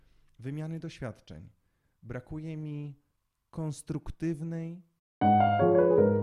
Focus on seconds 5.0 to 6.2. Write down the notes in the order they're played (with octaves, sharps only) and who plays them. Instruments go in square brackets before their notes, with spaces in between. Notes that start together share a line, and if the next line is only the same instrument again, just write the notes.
[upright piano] G#2 F#5
F5
F3 G#3 C#5
C#5
B4
G#4
G#2 A#4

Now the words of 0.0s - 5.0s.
wymiany doświadczeń. Brakuje mi konstruktywnej